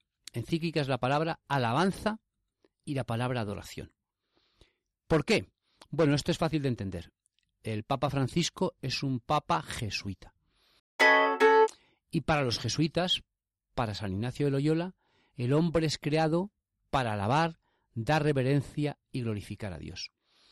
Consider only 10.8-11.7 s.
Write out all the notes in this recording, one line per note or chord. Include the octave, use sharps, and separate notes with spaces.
C#4 F#4 A4 B4 D#5
C#4 F#4 A4